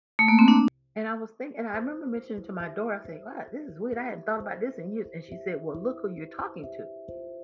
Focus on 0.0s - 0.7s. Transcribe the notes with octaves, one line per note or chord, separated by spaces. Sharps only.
A3
A#3
C4
D4